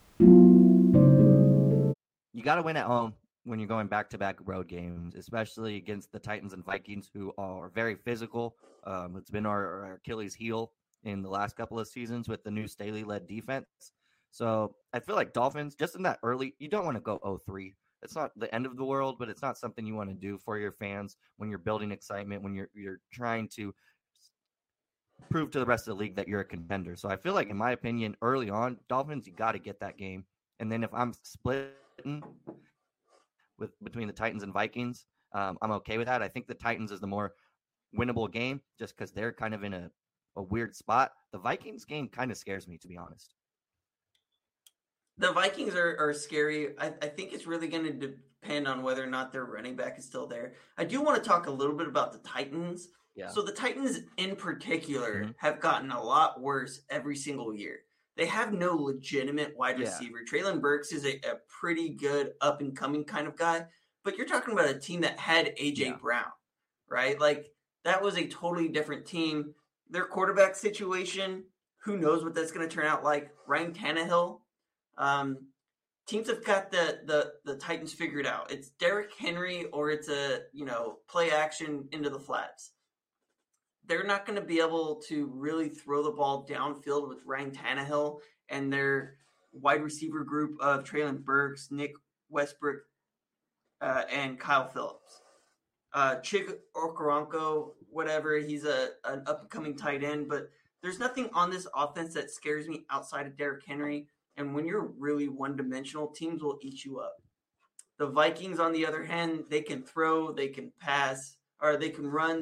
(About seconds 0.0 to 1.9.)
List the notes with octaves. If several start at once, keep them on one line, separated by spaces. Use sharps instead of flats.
F#3 A3 B3 E4 F4
C#3 A3 D#4 C5 D5
G3 A3 G#4
A4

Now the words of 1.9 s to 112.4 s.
you got to win at home when you're going back to back road games, especially against the Titans and Vikings, who are very physical. Um, it's been our, our Achilles heel in the last couple of seasons with the new Staley led defense. So I feel like Dolphins, just in that early, you don't want to go 0 3. It's not the end of the world, but it's not something you want to do for your fans when you're building excitement, when you're you're trying to prove to the rest of the league that you're a contender. So I feel like, in my opinion, early on, Dolphins, you got to get that game. And then if I'm splitting, with between the Titans and Vikings. Um, I'm okay with that. I think the Titans is the more winnable game just because they're kind of in a, a weird spot. The Vikings game kind of scares me, to be honest. The Vikings are, are scary. I, I think it's really going to depend on whether or not their running back is still there. I do want to talk a little bit about the Titans. Yeah. So the Titans in particular Mhm. have gotten a lot worse every single year. They have no legitimate wide Yeah. receiver. Treylon Burks is a, a pretty good up and coming kind of guy, but you're talking about a team that had AJ Yeah. Brown, right? Like that was a totally different team. Their quarterback situation, who knows what that's going to turn out like? Ryan Tannehill. Um, teams have got the, the the Titans figured out. It's Derrick Henry or it's a you know play action into the flats. They're not going to be able to really throw the ball downfield with Ryan Tannehill and their wide receiver group of Treylon Burks, Nick Westbrook, uh, and Kyle Phillips. Uh, Chig Okonkwo, whatever, he's a an up and coming tight end, but there's nothing on this offense that scares me outside of Derrick Henry. And when you're really one dimensional, teams will eat you up. The Vikings, on the other hand, they can throw, they can pass, or they can run,